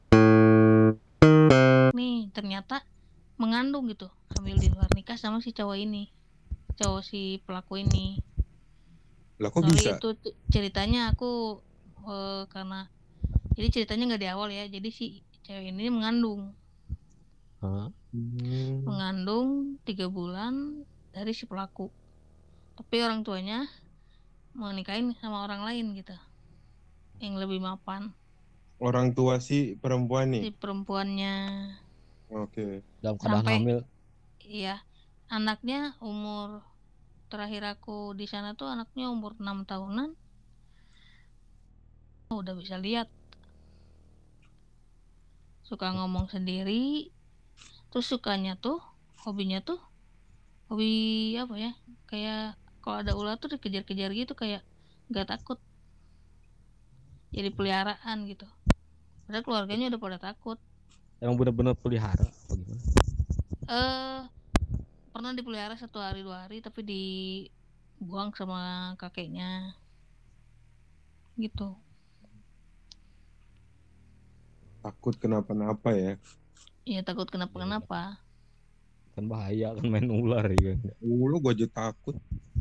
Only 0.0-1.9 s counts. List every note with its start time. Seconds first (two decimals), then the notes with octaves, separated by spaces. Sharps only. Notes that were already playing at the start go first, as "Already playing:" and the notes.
0.12 A2
1.22 D#3
1.50 C3